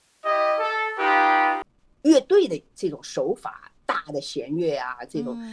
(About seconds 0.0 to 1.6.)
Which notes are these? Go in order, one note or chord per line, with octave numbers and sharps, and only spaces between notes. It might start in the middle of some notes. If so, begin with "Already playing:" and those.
E4 G4 D#5
A4
D#4 F4 G4 B4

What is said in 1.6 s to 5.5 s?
乐队的这种手法，大的弦乐啊这种，